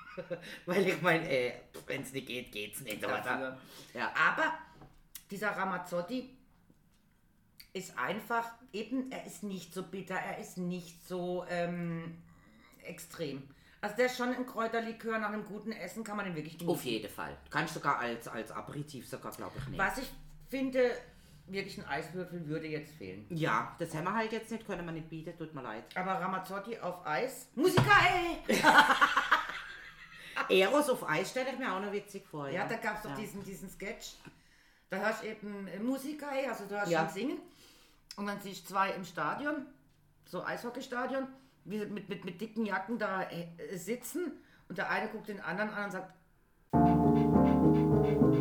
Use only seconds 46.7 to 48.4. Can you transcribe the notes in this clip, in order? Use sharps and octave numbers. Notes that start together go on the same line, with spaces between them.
D#2 D3 F3
D#2 D3 G#3
D#2 D3 G3 C4
D#2 D#3 G#3
D2 D3 G#3
C3 D#3 G#3 C4